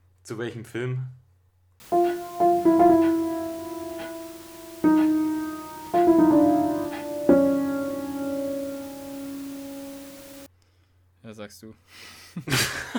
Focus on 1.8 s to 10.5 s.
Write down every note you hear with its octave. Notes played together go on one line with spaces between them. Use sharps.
F4
F4
E4
F4
E4
D#4
F4
E4
D#4
D4
C#4